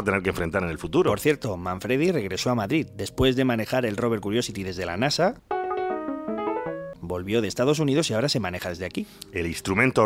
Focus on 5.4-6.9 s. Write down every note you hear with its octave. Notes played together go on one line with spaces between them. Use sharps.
F#4 G#4
F#4
G#4
F#4
A3 D#4
C#4
A3 E4
G#4
E4 A4
B4
E3 C#5